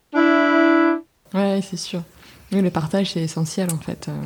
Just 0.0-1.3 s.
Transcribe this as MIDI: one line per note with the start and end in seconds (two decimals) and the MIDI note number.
0.15 0.93 62
0.15 0.93 64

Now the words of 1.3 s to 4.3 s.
Ouais c'est sûr. Oui, le partage c'est essentiel en fait.